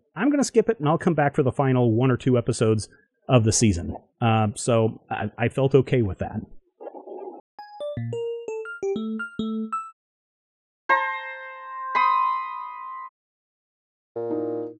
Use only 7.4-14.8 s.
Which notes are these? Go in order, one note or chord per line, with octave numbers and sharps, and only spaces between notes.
G#5
D5
A#2
A#4
A4
F6
G4
A3
F6
A3
E6
C5 A5 A#5
B5 C6 D#6
A#2
D#4 E4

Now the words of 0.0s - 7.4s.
I'm going to skip it, and I'll come back for the final one or two episodes of the season. Uh, so I, I felt okay with that.